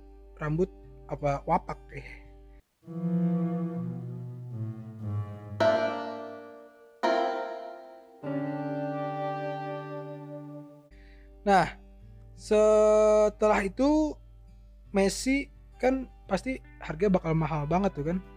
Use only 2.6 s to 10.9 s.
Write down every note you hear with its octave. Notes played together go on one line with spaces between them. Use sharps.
E3 F3
B2
A2
G#2
A#3 D4 C5 E5
C4 E4 F4 A#4
D3 C#4 D4 G4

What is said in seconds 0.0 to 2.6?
rambut apa wapak eh.